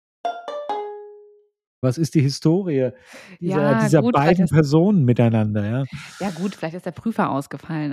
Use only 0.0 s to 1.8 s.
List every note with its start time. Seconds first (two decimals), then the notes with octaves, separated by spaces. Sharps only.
0.25 F5
0.48 D5
0.69 G#4